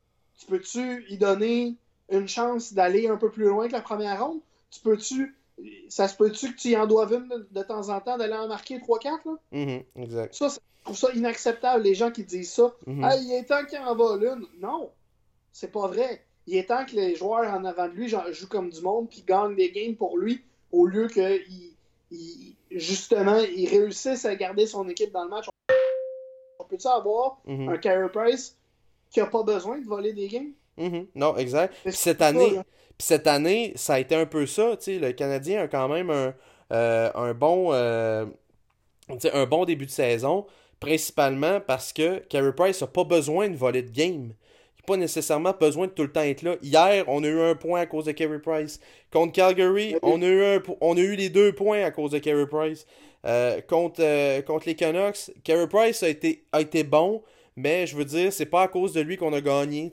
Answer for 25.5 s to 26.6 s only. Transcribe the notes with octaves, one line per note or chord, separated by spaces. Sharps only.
C5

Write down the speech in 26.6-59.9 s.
On peut-tu avoir mm-hmm. un Carey Price qui a pas besoin de voler des games? Mhm. Non, exact. Puis cette année, cette année, ça a été un peu ça. Le Canadien a quand même un, euh, un bon euh, un bon début de saison, principalement parce que Carey Price n'a pas besoin de voler de game. Il n'a pas nécessairement besoin de tout le temps être là. Hier, on a eu un point à cause de Carey Price. Contre Calgary, on a, eu un, on a eu les deux points à cause de Carey Price. Euh, contre, contre les Canucks, Carey Price a été, a été bon, mais je veux dire, c'est pas à cause de lui qu'on a gagné.